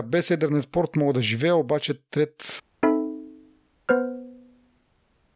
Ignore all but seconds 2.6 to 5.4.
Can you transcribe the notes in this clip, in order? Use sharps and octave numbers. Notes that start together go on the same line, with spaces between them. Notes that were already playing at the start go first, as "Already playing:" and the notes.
C4 D#4 A4 E5 B5
B3 B4 C5 F6